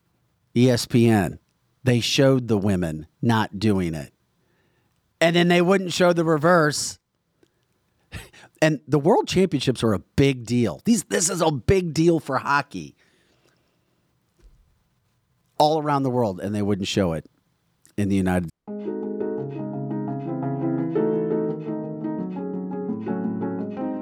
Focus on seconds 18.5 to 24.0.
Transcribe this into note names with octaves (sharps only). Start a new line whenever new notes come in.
G#3
D#4 F#4 A4
G#3
D#4 F#4 A4
C#3
G#3 D#4
C#3
G#3 D#4
C#3
E3 C4 E4
C#3
E3 C4 E4
E3
A3 D#4 F#4 A4
E3
A3 D#4 F#4 A4
D#3
A3 D#4
D#3
A3 D#4
F#3
C#4 G#4
F#3
C#4 G#4
A2
F#3 A3 C#4 F#4
A2
F#3 A3 C#4 F#4
G#3
C4 D#4